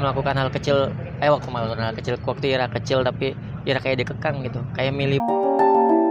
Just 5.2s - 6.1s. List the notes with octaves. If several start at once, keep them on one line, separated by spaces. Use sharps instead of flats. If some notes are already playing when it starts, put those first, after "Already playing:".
Already playing: A#3 G5
G3 A#5
C#4
G3 A5
A#3
E4